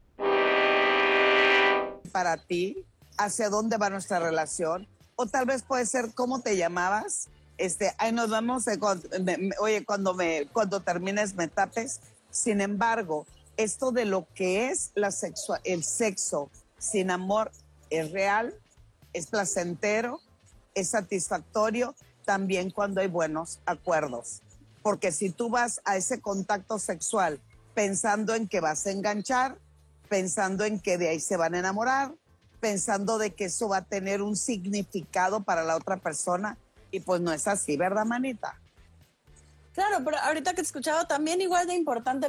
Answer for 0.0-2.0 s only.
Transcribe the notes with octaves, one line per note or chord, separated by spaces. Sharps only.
E2 B2 G3 C4 D#4 G4